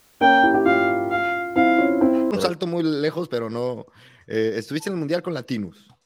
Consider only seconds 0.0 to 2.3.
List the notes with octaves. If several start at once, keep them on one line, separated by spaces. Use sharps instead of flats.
A#3 C#4 G5
E4 G4
E4 G4
C#4 F4 F5
F5
C4 E4 F5
C#4 F4
C4 E4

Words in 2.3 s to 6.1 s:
un salto muy lejos, pero no, eh, estuviste en el Mundial con Latinos,